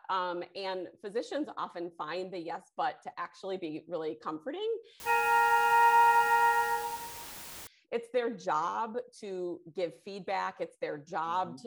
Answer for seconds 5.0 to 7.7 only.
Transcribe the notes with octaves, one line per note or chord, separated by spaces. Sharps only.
A#4 G#5 A#5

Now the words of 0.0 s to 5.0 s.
Um, and physicians often find the yes, but to actually be really comforting.